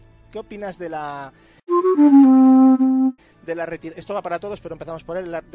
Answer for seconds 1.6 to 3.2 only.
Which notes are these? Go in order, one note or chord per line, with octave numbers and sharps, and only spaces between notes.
F4
F#4
D4
C#4
C4
C4